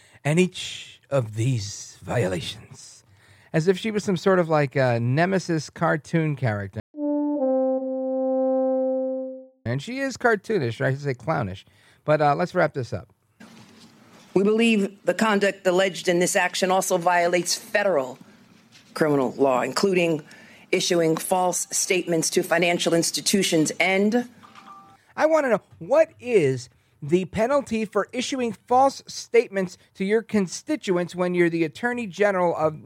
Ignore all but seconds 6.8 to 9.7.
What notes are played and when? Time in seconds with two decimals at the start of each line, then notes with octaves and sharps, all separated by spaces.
6.97 D4
7.39 C4
7.81 C4